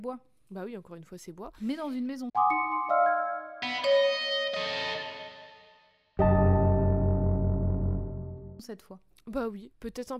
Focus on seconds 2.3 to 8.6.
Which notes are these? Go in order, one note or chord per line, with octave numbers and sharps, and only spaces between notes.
F#5 G#5 C6 D6 D#6
D#4 C#7
C6
D5 D#5 F5 E6 F6
F6 G#6
B3
C#5 D#5
A4 D#5
F1 F#2 G4 D#5 A5